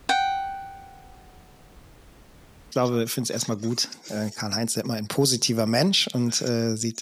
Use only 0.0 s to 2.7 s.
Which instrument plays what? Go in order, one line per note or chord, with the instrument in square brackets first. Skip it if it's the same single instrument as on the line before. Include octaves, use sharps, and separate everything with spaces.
[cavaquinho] F#5 G5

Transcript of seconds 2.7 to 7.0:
glaube, ich finde es erstmal gut. Äh, Karl-Heinz ist immer ein positiver Mensch und äh, sieht